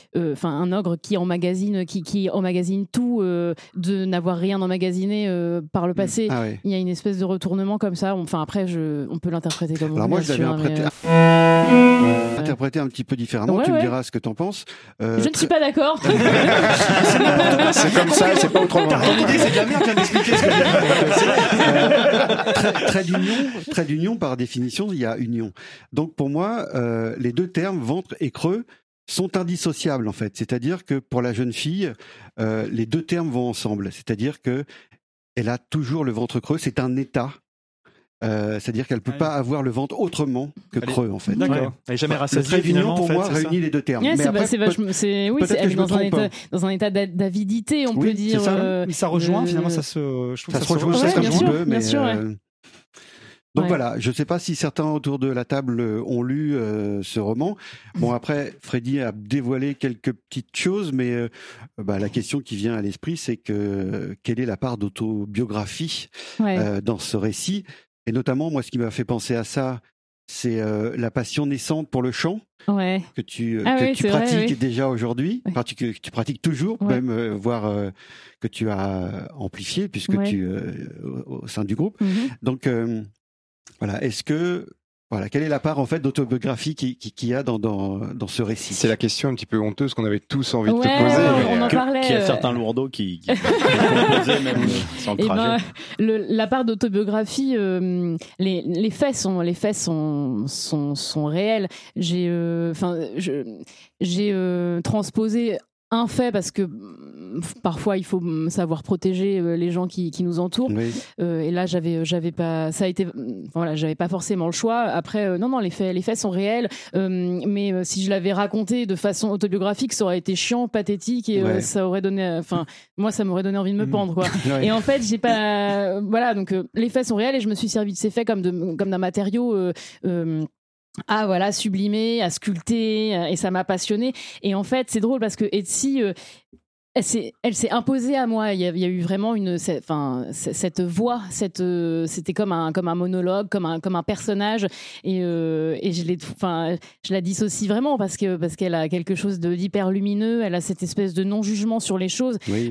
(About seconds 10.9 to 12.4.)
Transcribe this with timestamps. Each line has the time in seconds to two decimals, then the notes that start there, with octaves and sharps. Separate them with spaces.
11.06 E3
11.65 B3
12.02 A#2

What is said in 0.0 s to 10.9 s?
euh, enfin un ogre qui emmagasine, qui, qui emmagasine tout, euh, de n'avoir rien emmagasiné euh, par le passé. Ah ouais. Il y a une espèce de retournement comme ça. Enfin après, je, on peut l'interpréter comme on Alors veut, moi, je l'avais mais, interprété,